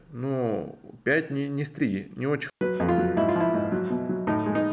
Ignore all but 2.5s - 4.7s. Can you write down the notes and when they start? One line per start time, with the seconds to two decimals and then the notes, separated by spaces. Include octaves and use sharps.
2.61 F#3 B4
2.80 F2
2.89 F4
2.98 F#3
3.17 G#2 E4
3.28 F4
3.36 F3 E4
3.54 G#2
3.72 F#3
3.90 B2
4.09 F#3
4.27 A2 D#4
4.46 G#3
4.55 D#4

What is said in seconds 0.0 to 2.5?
Ну, 5 не, не с 3, не очень